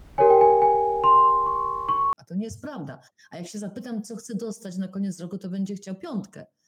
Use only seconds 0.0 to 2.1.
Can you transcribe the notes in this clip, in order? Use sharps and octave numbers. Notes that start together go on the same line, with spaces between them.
G4 A#4 C#5 G#5
G5
G#5
G#5
C6
C#6
C#6